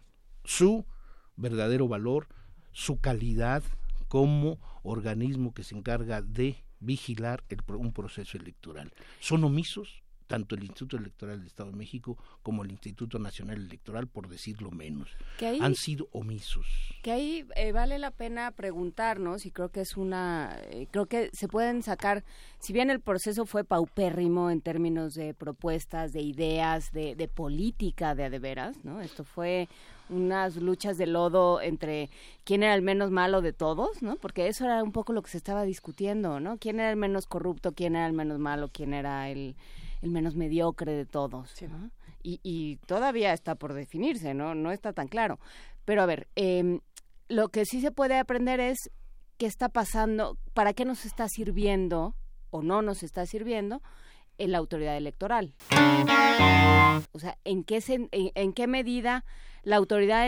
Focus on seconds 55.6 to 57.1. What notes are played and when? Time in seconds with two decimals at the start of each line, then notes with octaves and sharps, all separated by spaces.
55.72 C#3 D4 C#5
56.08 A#3 C#4
56.39 F#2 D#3 F#5 A5 C6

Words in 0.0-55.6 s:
su verdadero valor, su calidad, como organismo que se encarga de vigilar el, un proceso electoral. Son omisos tanto el Instituto Electoral del Estado de México como el Instituto Nacional Electoral, por decirlo menos. Han sido omisos. Que ahí eh, vale la pena preguntarnos, y creo que es una, eh, creo que se pueden sacar, si bien el proceso fue paupérrimo en términos de propuestas, de ideas, de, de política de adeveras, ¿no? Esto fue unas luchas de lodo entre quién era el menos malo de todos, ¿no? Porque eso era un poco lo que se estaba discutiendo, ¿no? ¿Quién era el menos corrupto, quién era el menos malo, quién era el, el menos mediocre de todos? Y, y, todavía está por definirse, ¿no? No está tan claro. Pero a ver, eh, lo que sí se puede aprender es qué está pasando, para qué nos está sirviendo o no nos está sirviendo en la autoridad electoral.